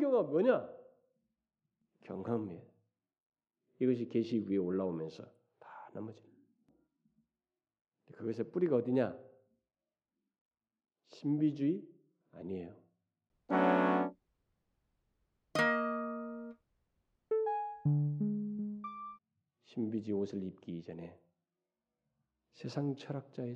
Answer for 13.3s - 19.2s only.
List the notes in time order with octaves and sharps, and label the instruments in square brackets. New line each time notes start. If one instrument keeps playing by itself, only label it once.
[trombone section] F#3 A3 B3 C#4 D4
[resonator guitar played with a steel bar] A#3 D#5
[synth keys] A4
G#5
D3
G#3
G#3
D6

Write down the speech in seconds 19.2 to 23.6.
신비주의 옷을 입기 이전에 세상 철학자의